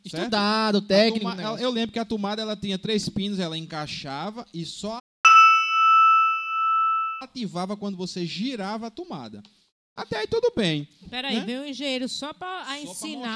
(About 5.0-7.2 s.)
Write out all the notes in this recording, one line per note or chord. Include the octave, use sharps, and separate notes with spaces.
E6 E7